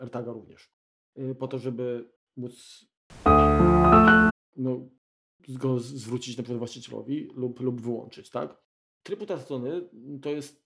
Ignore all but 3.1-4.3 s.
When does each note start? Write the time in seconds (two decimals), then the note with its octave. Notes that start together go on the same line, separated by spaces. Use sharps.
3.26 D2 D#6
3.60 F3
3.84 D#6
3.92 A3 E6
4.08 F#6